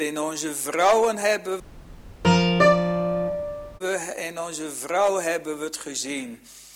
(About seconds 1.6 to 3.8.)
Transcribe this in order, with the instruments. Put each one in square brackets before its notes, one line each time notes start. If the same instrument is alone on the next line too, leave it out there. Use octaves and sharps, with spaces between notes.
[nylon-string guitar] F3 [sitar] A#4
[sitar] D5